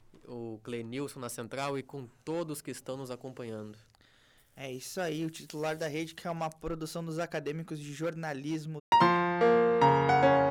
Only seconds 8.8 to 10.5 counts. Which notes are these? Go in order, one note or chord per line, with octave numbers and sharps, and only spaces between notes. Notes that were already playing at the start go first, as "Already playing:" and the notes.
A#5
F3 C6
A#3
C#3 A#5
F#5
C#4